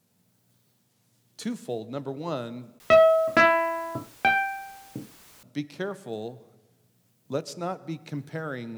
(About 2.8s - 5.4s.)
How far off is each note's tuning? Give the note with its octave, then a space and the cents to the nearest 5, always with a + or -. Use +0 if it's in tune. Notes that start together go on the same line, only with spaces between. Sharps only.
E5 -35
E4 +10
G5 +0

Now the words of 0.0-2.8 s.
twofold. Number one,